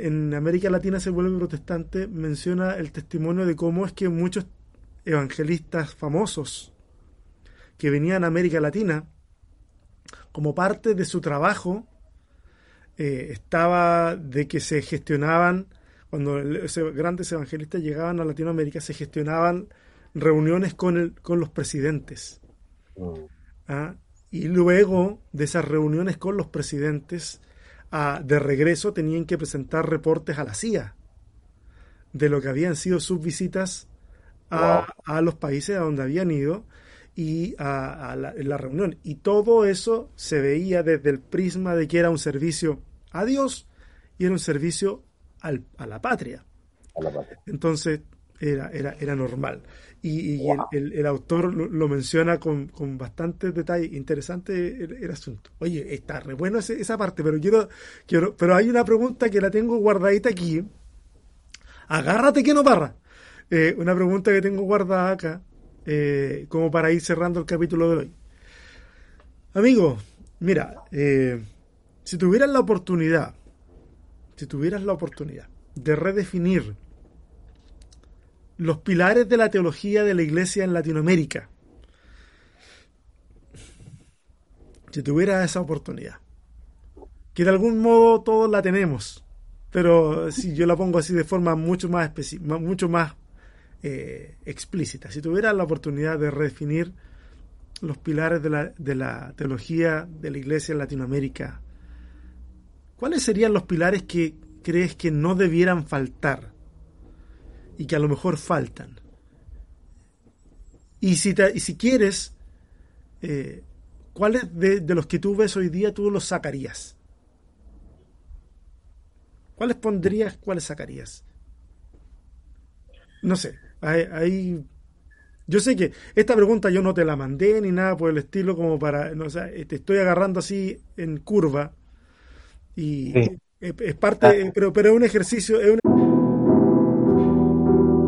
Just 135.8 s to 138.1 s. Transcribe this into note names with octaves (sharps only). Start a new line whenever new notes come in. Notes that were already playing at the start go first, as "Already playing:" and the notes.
E1 D2 C3 E3 B3
E1 D2 C3 E3 B3
E2 B2 G3 B3
E2 B2 G3 B3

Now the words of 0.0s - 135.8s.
en, América Latina se vuelve protestante, menciona el testimonio de cómo es que muchos evangelistas famosos que venían a América Latina, como parte de su trabajo, eh, estaba de que se gestionaban cuando grandes evangelistas llegaban a Latinoamérica, se gestionaban reuniones con, el, con los presidentes. Mm. ¿ah? Y luego de esas reuniones con los presidentes, ah, de regreso tenían que presentar reportes a la CIA de lo que habían sido sus visitas a, a los países a donde habían ido y a, la, la, reunión. Y todo eso se veía desde el prisma de que era un servicio a Dios y era un servicio a la patria. Entonces era, era, era normal. Y, el, autor lo, menciona con, con, bastante detalle. Interesante el, asunto. Oye, está re bueno esa parte, pero quiero, quiero, pero hay una pregunta que la tengo guardadita aquí. Agárrate que no barra. Eh, una pregunta que tengo guardada acá, eh, como para ir cerrando el capítulo de hoy. Amigo, mira, eh, si tuvieras la oportunidad si tuvieras la oportunidad de redefinir los pilares de la teología de la iglesia en Latinoamérica, si tuvieras esa oportunidad, que de algún modo todos la tenemos, pero si yo la pongo así de forma mucho más mucho más eh, explícita, si tuvieras la oportunidad de redefinir los pilares de la, de la teología de la iglesia en Latinoamérica, ¿Cuáles serían los pilares que crees que no debieran faltar y que a lo mejor faltan? Y si, y si quieres, eh, ¿cuáles de, los que tú ves hoy día tú los sacarías? ¿Cuáles pondrías, cuáles sacarías? No sé, ahí, yo sé que esta pregunta yo no te la mandé ni nada por el estilo como para, no te estoy agarrando así en curva, y es, parte, ah. pero, pero es un ejercicio, es un